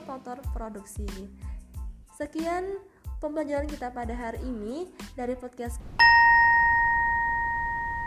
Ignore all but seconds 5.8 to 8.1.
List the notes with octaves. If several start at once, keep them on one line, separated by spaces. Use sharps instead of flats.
A#5 A#6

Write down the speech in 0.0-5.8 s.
faktor produksi. Sekian pembelajaran kita pada hari ini. Dari podcast